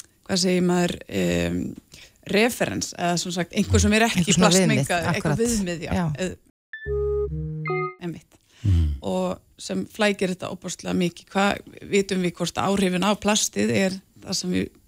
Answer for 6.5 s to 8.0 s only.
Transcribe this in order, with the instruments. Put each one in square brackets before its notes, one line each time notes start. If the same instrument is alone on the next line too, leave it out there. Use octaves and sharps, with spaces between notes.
[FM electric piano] A6
[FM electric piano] C#2 [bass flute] G#4
[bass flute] D#3
[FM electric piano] F#4 D#6 C7